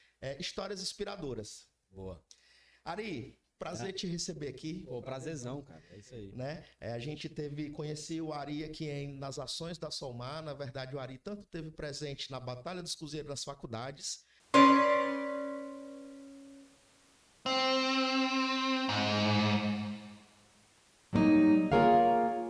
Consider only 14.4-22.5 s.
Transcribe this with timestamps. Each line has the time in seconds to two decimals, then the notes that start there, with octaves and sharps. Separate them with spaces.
14.54 C#4 B4 D5 C6
17.46 C4
18.89 G#2
21.13 F#3 G3 A#3 C4 D#4
21.72 A#3 F4 G#4 A#4 C#5 F5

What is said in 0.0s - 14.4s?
é, histórias inspiradoras. Boa. Ari, prazer te receber aqui. Pô, prazerzão, cara. É isso aí. Né? É, a gente teve, conheci o Ari aqui em, nas ações da Solmar. Na verdade, o Ari tanto teve presente na Batalha dos Cozinheiros das Faculdades,